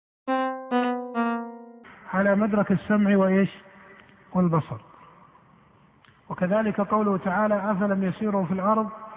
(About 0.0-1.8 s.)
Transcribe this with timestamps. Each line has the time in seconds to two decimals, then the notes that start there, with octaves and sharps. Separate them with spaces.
0.28 C4
0.71 B3
1.15 A#3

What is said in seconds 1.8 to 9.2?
على مدرك السمع وإيش؟ والبصر. وكذلك قوله تعالى أفلم يسيروا في الأرض